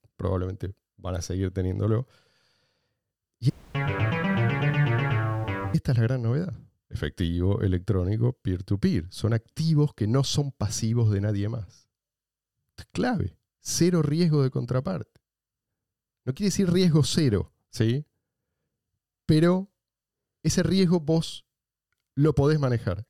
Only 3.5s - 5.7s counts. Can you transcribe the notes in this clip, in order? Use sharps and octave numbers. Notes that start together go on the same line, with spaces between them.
C#3
G2
A2
E3
G3
A#2
C#3
D3
D3
A#2
C#3
A2
G2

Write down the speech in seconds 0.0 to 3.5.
probablemente van a seguir teniéndolo. Y